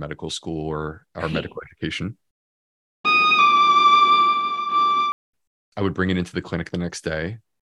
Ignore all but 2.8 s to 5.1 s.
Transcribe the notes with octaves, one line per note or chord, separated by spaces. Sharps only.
D#6
D6
D6